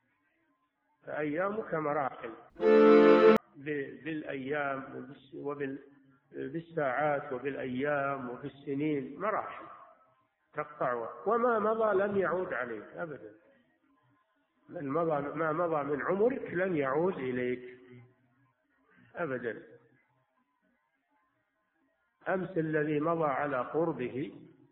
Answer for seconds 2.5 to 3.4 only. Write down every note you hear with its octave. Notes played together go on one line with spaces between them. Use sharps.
F3 A3 D4 A4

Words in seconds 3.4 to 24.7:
بالأيام وبالساعات وبالأيام وبالسنين. مراحل. تقطعها وما مضى لن يعود عليك. أبدا. من مضى ما مضى من عمرك لن يعود إليك. أبدا. أمس الذي مضى على قربه